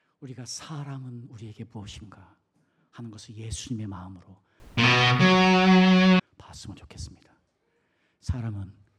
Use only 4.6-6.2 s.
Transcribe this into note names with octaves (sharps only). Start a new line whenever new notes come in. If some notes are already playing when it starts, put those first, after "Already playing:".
A#2
B2
F#3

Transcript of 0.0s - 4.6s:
우리가 사람은 우리에게 무엇인가 하는 것을 예수님의 마음으로